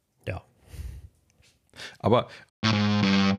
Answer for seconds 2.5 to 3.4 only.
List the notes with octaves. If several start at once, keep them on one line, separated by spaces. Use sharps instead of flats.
A2
G#2
G2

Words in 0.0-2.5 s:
ja. Aber